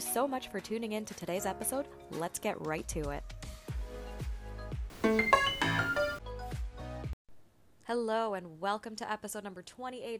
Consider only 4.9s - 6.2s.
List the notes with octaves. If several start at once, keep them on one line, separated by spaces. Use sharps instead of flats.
A3
C7
C#5
F#7
A1
F6
D5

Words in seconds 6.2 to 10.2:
Hello, and welcome to episode number 28